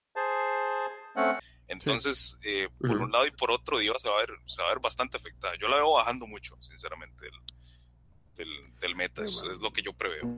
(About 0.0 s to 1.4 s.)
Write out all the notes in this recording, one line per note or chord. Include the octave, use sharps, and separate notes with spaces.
G#4 C5 A5
A3 C4 C#4 F#5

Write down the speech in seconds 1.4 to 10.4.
Entonces, eh, por un lado y por otro, Diva se va, a ver, se va a ver bastante afectada. Yo la veo bajando mucho, sinceramente, el, del, meta, es, lo que yo preveo.